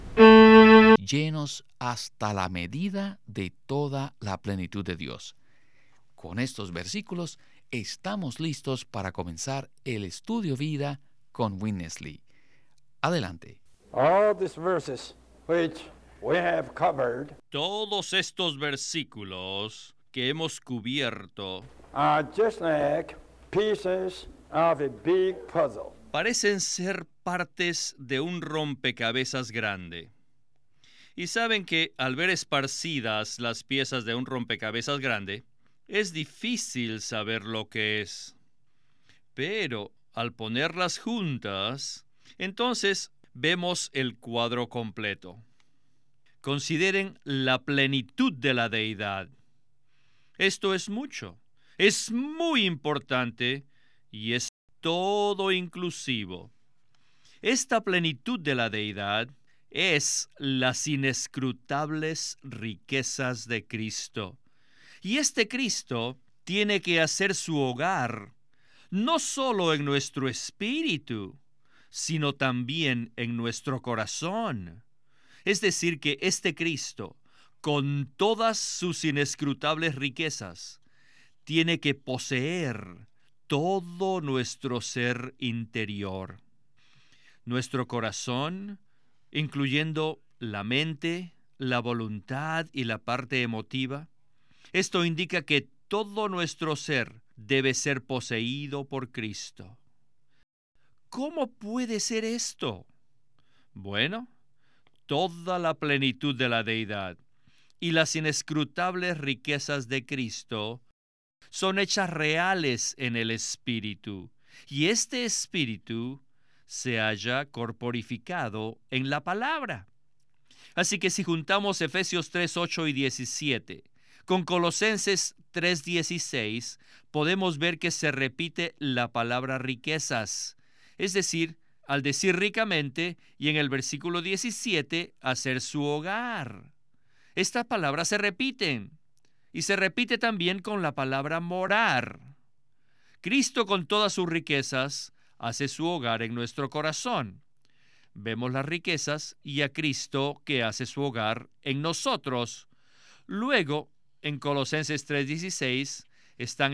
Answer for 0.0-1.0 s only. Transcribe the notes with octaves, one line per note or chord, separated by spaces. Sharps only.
A3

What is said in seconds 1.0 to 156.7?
llenos hasta la medida de toda la plenitud de Dios. Con estos versículos estamos listos para comenzar el estudio vida con Winnesley. Adelante. Todos estos versículos que hemos cubierto parecen ser partes de un rompecabezas grande. Y saben que al ver esparcidas las piezas de un rompecabezas grande, es difícil saber lo que es. Pero al ponerlas juntas, entonces vemos el cuadro completo. Consideren la plenitud de la deidad. Esto es mucho, es muy importante y es todo inclusivo. Esta plenitud de la deidad es las inescrutables riquezas de Cristo y este Cristo tiene que hacer su hogar no solo en nuestro espíritu, sino también en nuestro corazón. Es decir, que este Cristo, con todas sus inescrutables riquezas, tiene que poseer todo nuestro ser interior. Nuestro corazón, incluyendo la mente, la voluntad y la parte emotiva, esto indica que todo nuestro ser debe ser poseído por Cristo. ¿Cómo puede ser esto? Bueno, toda la plenitud de la deidad y las inescrutables riquezas de Cristo son hechas reales en el Espíritu, y este Espíritu se haya corporificado en la palabra. Así que si juntamos Efesios 3, 8 y 17 con Colosenses 3:16, podemos ver que se repite la palabra riquezas, es decir, al decir ricamente y en el versículo 17, hacer su hogar. Estas palabras se repiten y se repite también con la palabra morar. Cristo con todas sus riquezas hace su hogar en nuestro corazón. Vemos las riquezas y a Cristo que hace su hogar en nosotros. Luego, en Colosenses 3:16 están